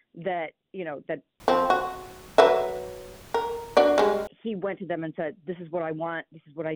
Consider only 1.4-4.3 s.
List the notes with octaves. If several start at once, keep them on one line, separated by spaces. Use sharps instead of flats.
F3 C4
F#4
F#3 B4 E5
A#4
D4 F#4 D5
G3 G#3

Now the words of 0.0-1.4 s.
that, you know, that